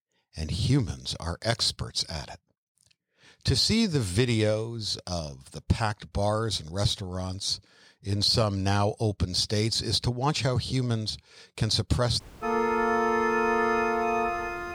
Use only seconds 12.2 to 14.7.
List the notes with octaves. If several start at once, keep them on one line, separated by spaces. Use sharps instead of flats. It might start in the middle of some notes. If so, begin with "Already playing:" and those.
A#3 F4 A4 D#6